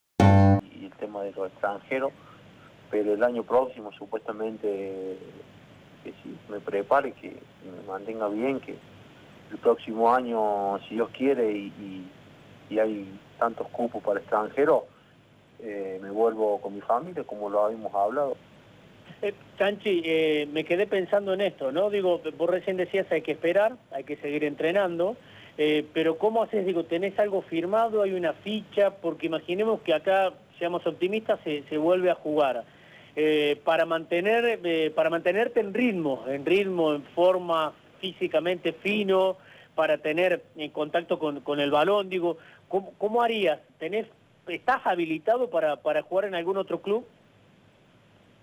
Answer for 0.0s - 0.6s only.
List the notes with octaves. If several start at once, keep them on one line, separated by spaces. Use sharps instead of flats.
G2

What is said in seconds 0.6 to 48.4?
el tema de los extranjeros, pero el año próximo supuestamente que si me prepare, que me mantenga bien, que el próximo año, si Dios quiere, y, hay tantos cupos para extranjeros, eh, me vuelvo con mi familia, como lo habíamos hablado. Eh, eh, me quedé pensando en esto, ¿no? Digo, vos recién decías hay que esperar, hay que seguir entrenando, eh, pero ¿cómo haces? Digo, ¿tenés algo firmado? ¿Hay una ficha? Porque imaginemos que acá, seamos optimistas, se, se vuelve a jugar. para, mantener, para mantenerte en ritmo, en ritmo, en forma físicamente fino, para tener en contacto con, el balón, digo, ¿cómo, cómo harías? ¿Tenés, ¿Estás habilitado para, para jugar en algún otro club?